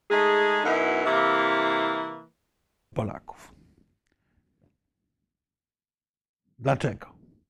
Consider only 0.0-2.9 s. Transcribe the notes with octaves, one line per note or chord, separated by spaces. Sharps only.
G#3 A3 D#4 G#4
F#2 B2 B3 D#4 E4
C3 E3 A#3 E4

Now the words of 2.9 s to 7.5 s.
Polaków. Dlaczego?